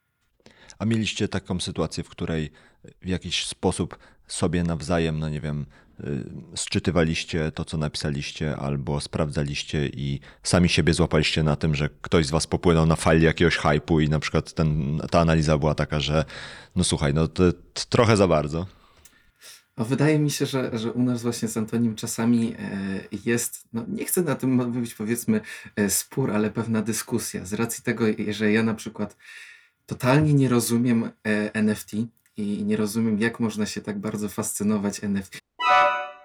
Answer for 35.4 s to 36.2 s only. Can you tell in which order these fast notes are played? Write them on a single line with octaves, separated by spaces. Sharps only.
B5 E6 D#6 F#5 D5